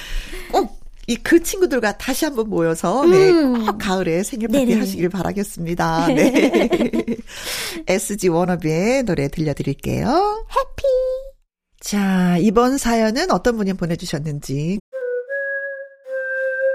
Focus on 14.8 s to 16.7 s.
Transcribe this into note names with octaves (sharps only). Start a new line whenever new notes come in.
C5
B4
C#5
C5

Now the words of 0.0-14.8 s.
꼭 이그 친구들과 다시 한번 모여서 네, 음. 꼭 가을에 생일 파티 네네. 하시길 바라겠습니다. 네. SG 워너비의 노래 들려드릴게요. 해피. 자, 이번 사연은 어떤 분이 보내주셨는지